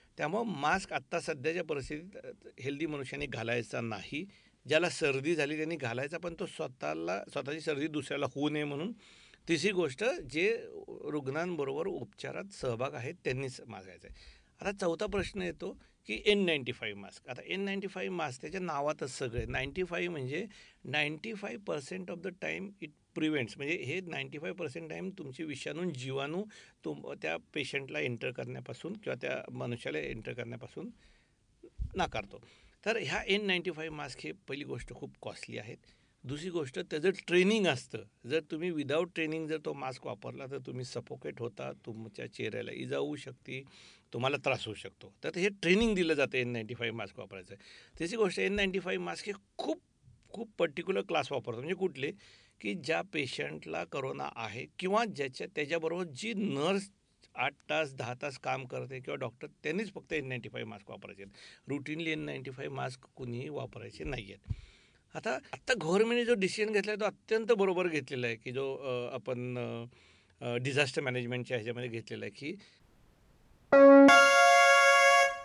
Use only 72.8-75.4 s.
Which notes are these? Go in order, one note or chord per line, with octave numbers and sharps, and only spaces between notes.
C#4
C#5 F5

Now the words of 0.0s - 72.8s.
त्यामुळं मास्क आत्ता सध्याच्या परिस्थितीत हेल्दी मनुष्याने घालायचा नाही. ज्याला सर्दी झाली त्यांनी घालायचा पण तो स्वतःला स्वतःची सर्दी दुसऱ्याला होऊ नये म्हणून. तिसरी गोष्ट जे रुग्णांबरोबर उपचारात सहभाग आहेत त्यांनीच मागायचा आहे. आता चौथा प्रश्न येतो की एन नाईंटी फाईव्ह मास्क. आता एन नाईंटी फाईव्ह मास्क त्याच्या नावातच सगळे. नाईंटी फाईव्ह म्हणजे ninety five percent of the time it prevents म्हणजे हे नाईंटी फाईव्ह पर्सेंट टाईम तुमची विषाणू जीवाणू तुम त्या पेशंटला एंटर करण्यापासून किंवा त्या मनुष्याला एंटर करण्यापासून नाकारतो. तर ह्या एन नाईंटी फाईव्ह मास्क हे पहिली गोष्ट खूप कॉस्टली आहेत. दुसरी गोष्ट त्याचं ट्रेनिंग असतं जर तुम्ही विदाऊट ट्रेनिंग जर तो मास्क वापरला तर तुम्ही सफोकेट होता तुमच्या चेहऱ्याला इजा होऊ शकते तुम्हाला त्रास होऊ शकतो. तर हे ट्रेनिंग दिलं जातं एन नाईंटी फाईव्ह मास्क वापरायचं. तिसरी गोष्ट एन नाईंटी फाईव्ह मास्क हे खूप खूप पर्टिक्युलर क्लास वापरतो. म्हणजे कुठले? की ज्या पेशंटला करोना आहे किंवा ज्याच्या त्याच्याबरोबर जी नर्स आठ तास दहा तास काम करते किंवा डॉक्टर त्यांनीच फक्त एन नाईंटी फाईव्ह मास्क वापरायचे आहेत. Routinely N ninety five mask कुणीही वापरायचे नाही आहेत आता आत्ता गव्हर्नमेंटने जो डिसिजन घेतला आहे तो अत्यंत बरोबर घेतलेला आहे की जो आपण डिझास्टर मॅनेजमेंटच्या ह्याच्यामध्ये घेतलेला आहे की